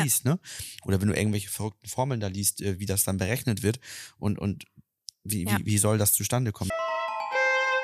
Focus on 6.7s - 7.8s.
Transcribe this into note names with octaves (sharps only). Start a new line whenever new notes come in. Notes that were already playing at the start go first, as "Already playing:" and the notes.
Already playing: E5
C6
A#5
A5
G#5
C5 G#5